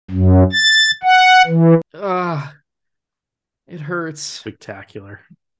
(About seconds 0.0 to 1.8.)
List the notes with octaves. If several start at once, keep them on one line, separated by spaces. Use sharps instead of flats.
F#2
A6
F#5
E3